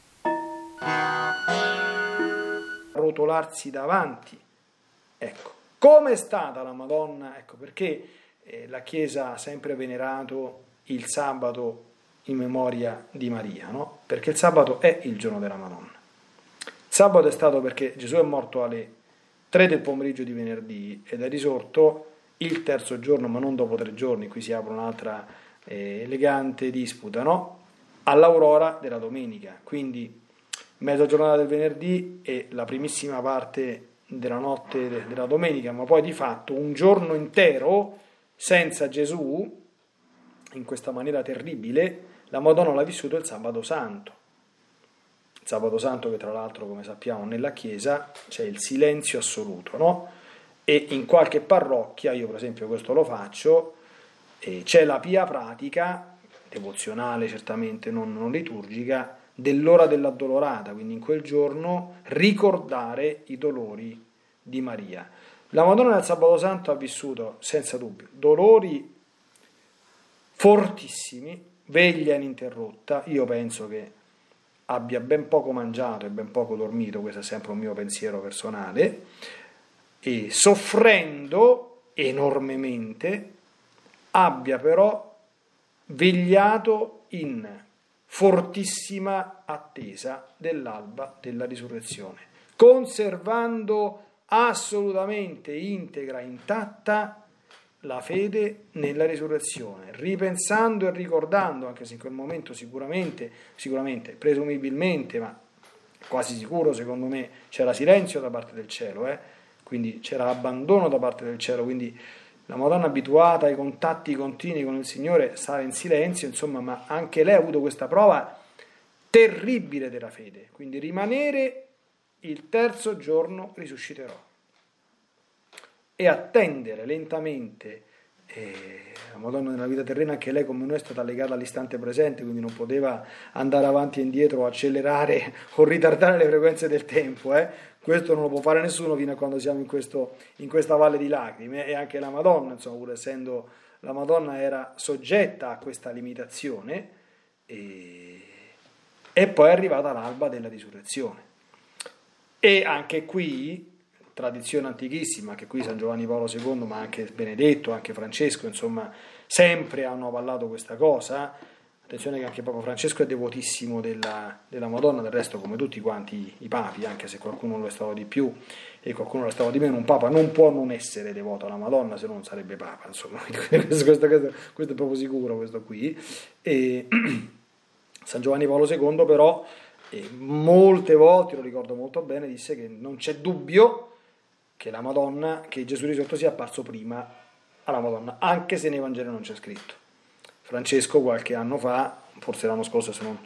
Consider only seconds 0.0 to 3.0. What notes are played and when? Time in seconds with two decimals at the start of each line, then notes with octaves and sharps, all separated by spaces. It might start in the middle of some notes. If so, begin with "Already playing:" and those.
0.25 E4 D#5 A#5
0.82 B2 D#3 F#6
1.48 F#3 G#3 B3 F5
2.19 E4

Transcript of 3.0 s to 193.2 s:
rotolarsi davanti. Ecco, come è stata la Madonna? Ecco perché eh, la Chiesa ha sempre venerato il sabato in memoria di Maria, no? Perché il sabato è il giorno della Madonna. Il sabato è stato perché Gesù è morto alle 3 del pomeriggio di venerdì ed è risorto il terzo giorno, ma non dopo tre giorni, qui si apre un'altra eh, elegante disputa, no? All'aurora della domenica, quindi mezza giornata del venerdì e la primissima parte della notte della domenica, ma poi di fatto un giorno intero senza Gesù in questa maniera terribile, la Madonna l'ha vissuto il sabato santo. Il sabato santo che tra l'altro, come sappiamo, nella Chiesa c'è il silenzio assoluto, no? E in qualche parrocchia, io per esempio questo lo faccio, c'è la pia pratica, devozionale certamente, non, non liturgica, dell'ora dell'addolorata, quindi in quel giorno ricordare i dolori di Maria. La Madonna nel sabato santo ha vissuto senza dubbio dolori fortissimi, veglia ininterrotta, io penso che abbia ben poco mangiato e ben poco dormito, questo è sempre un mio pensiero personale, e soffrendo enormemente, abbia però vegliato in fortissima attesa dell'alba della risurrezione, conservando assolutamente integra, intatta la fede nella risurrezione, ripensando e ricordando, anche se in quel momento sicuramente, sicuramente, presumibilmente, ma quasi sicuro secondo me, c'era silenzio da parte del cielo, eh? quindi c'era abbandono da parte del cielo, quindi la Madonna abituata ai contatti continui con il Signore stare in silenzio, insomma, ma anche lei ha avuto questa prova terribile della fede, quindi rimanere il terzo giorno risusciterò e attendere lentamente eh, la Madonna nella vita terrena anche lei come noi è stata legata all'istante presente quindi non poteva andare avanti e indietro accelerare o ritardare le frequenze del tempo eh. Questo non lo può fare nessuno fino a quando siamo in, questo, in questa valle di lacrime e anche la Madonna insomma pur essendo la Madonna era soggetta a questa limitazione e, e poi è arrivata l'alba della risurrezione e anche qui tradizione antichissima, che qui San Giovanni Paolo II, ma anche Benedetto, anche Francesco, insomma, sempre hanno avallato questa cosa. Attenzione che anche Papa Francesco è devotissimo della, della, Madonna, del resto come tutti quanti i papi, anche se qualcuno lo è stato di più e qualcuno lo è stato di meno, un papa non può non essere devoto alla Madonna, se no non sarebbe papa, insomma, questo, questo, questo è proprio sicuro, questo qui. E, San Giovanni Paolo II però molte volte, lo ricordo molto bene, disse che non c'è dubbio che la Madonna, che Gesù risorto sia apparso prima alla Madonna, anche se nei Vangeli non c'è scritto. Francesco qualche anno fa, forse l'anno scorso se non,